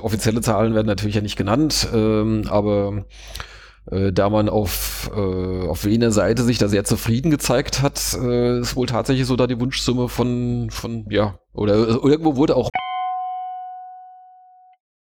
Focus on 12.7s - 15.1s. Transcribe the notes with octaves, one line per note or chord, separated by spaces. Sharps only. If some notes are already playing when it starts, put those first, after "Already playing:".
F#5 C6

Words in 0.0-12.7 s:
Offizielle Zahlen werden natürlich ja nicht genannt, ähm, aber äh, da man auf, äh, auf Wiener Seite sich da sehr zufrieden gezeigt hat, äh, ist wohl tatsächlich so da die Wunschsumme von, von ja, oder äh, irgendwo wurde auch